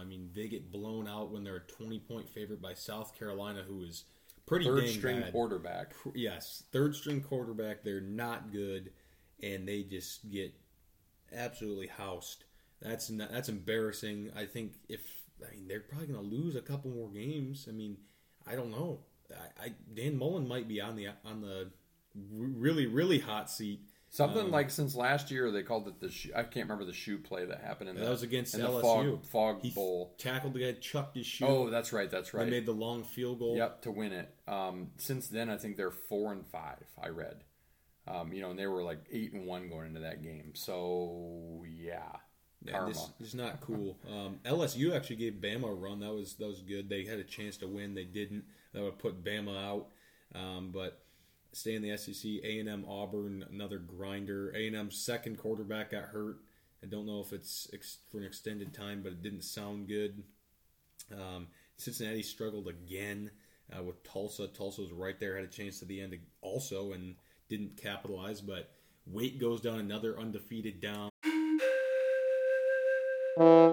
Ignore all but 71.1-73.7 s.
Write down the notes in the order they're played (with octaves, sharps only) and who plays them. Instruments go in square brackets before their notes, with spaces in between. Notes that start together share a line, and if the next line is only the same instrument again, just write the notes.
[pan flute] D#4
C5
[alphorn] E3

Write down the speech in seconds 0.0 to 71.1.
I mean, they get blown out when they're a 20 point favorite by South Carolina, who is pretty Third dang string bad. quarterback. Yes, third string quarterback. They're not good, and they just get absolutely housed. That's not, that's embarrassing. I think if I mean they're probably going to lose a couple more games. I mean, I don't know. I, I Dan Mullen might be on the on the really really hot seat. Something Um, like since last year they called it the shoe, I can't remember the shoe play that happened in That the, was against in LSU. fog, fog he bowl. tackled the guy, chucked his shoe. Oh, that's right, that's They right. made the long field goal. Yep, to win it. Um, since then, I think they're four and five. I read, um, you know, and they were like eight and one going into that game. So yeah, Yeah, karma. this is not cool. Um, LSU actually gave Bama a run. That was that was good. They had a chance to win. They didn't. That would put Bama out. Um, but stay in the SEC. A and M Auburn, another grinder. A and M's second quarterback got hurt. I don't know if it's ex- for an extended time, but it didn't sound good. Um, Cincinnati struggled again uh, with Tulsa. Tulsa was right there, had a chance to the end also, and didn't capitalize. But Wake goes down another undefeated down.